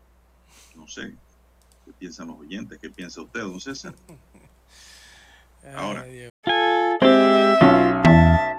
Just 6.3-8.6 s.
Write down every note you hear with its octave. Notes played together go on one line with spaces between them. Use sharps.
F4 A4 G#5
G#3 C4 G4 E5
B1 C#4 F4
E2 E5 A5